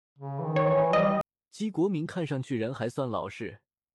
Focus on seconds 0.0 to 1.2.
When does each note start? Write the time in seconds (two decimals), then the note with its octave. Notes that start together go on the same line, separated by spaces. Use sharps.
0.18 C#3
0.39 E3
0.44 D#3
0.56 C#5
0.68 E3
0.93 G3 D#5